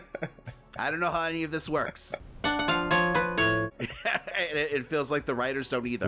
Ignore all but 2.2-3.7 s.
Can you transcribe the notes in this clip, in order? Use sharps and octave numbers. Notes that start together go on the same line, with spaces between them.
D4 F#5
F#5
F3 F5
F3 C#5
F3 B4
A2 C#5